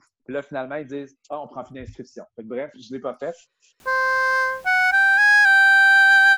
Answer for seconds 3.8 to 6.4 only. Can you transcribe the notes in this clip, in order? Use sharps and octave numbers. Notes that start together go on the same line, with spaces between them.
C5
F#5
G5
G#5
G5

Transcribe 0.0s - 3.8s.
Puis là, finalement, ils disent Ah, on prend plus d'inscription. Bref, je ne l'ai pas fait.